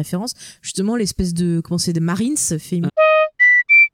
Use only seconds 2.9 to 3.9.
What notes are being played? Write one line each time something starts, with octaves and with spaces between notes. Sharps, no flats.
D#5
B6
D7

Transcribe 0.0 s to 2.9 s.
référence, justement l'espèce de comment c'est de Marines féminine.